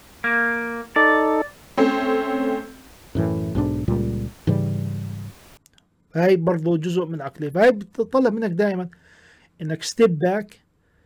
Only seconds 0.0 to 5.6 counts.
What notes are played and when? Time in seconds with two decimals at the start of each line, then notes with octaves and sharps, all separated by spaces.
0.24 A#3
0.96 D#4 A4 D5
1.77 A3 C4 C#4
3.15 F#2 A2 E3
3.55 B1 G#2 G3 D4
3.88 C#2 A#2 G3
4.47 G#2 C#3 E3 G3